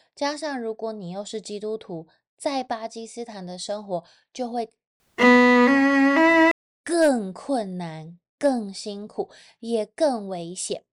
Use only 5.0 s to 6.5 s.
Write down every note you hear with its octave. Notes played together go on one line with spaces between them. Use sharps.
B3
C#4
E4